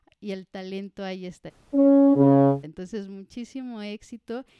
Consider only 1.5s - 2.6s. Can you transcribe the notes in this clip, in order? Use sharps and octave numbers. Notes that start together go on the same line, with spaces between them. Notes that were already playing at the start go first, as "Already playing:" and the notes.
C#4
C#3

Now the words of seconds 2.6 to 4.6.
Entonces, muchísimo éxito.